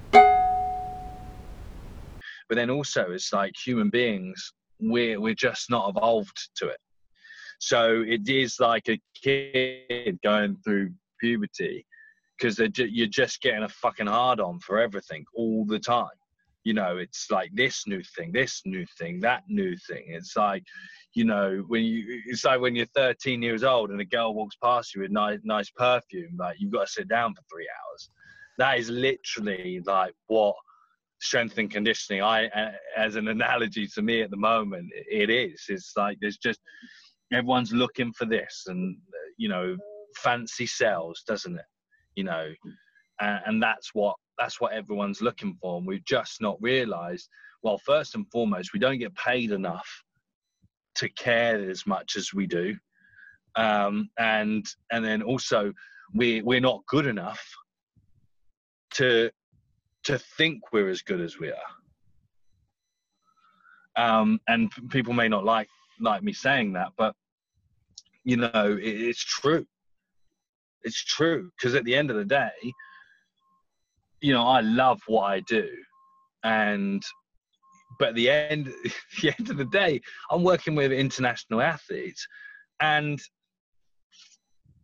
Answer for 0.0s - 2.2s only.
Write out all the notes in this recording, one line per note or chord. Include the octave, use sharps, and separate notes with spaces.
G#4 F#5